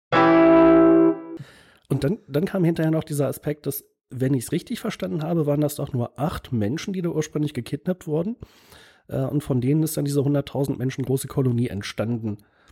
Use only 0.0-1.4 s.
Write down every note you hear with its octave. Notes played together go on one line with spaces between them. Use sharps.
E3 C#4 E4 G4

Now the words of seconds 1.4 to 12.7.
und dann, dann kam hinterher noch dieser Aspekt, dass, wenn ich es richtig verstanden habe, waren das doch nur acht Menschen, die da ursprünglich gekidnappt wurden. Äh, und von denen ist dann diese 100.000 Menschen große Kolonie entstanden.